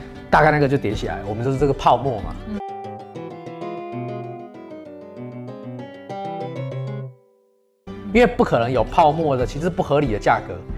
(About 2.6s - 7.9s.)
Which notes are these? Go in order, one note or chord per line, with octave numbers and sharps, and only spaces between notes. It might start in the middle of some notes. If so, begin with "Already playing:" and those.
Already playing: G4
G#2
G#2
G#2 G4
E3 F#4
E3 F4
E3
G#3 F4
G#3
B2
G#3
G#3
G#3
F#2 E4
F#2 D#4
F#2 D4
G#3
B2
B2
G#3 C4
B2
G2 C#4
G2
G3 G4
E3
C3 B4
C3 C#5
C3 C#5
G#3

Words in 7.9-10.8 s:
因为不可能有泡沫的，其实不合理的价格，